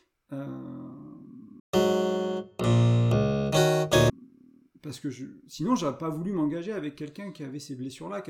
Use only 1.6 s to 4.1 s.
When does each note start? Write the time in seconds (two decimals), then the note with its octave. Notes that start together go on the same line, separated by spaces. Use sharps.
1.74 G#2 F#3
2.60 A#1 A#2
3.12 C#2
3.53 D#3 C#4 F#4
3.92 D2 A#2 D#4 C#5 G#5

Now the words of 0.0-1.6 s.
Euh,